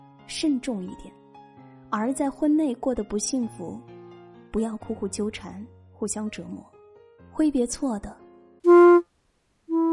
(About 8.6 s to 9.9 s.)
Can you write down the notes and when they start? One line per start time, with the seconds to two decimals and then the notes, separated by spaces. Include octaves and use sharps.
8.65 F4
9.69 E4